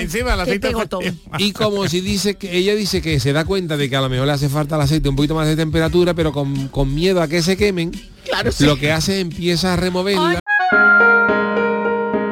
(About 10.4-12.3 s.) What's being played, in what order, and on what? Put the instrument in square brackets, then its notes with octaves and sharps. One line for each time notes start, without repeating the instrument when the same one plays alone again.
[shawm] G#5
F#5
[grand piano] G#3 [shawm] F5
[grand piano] A#4
G#3
A#4
A#4
G#3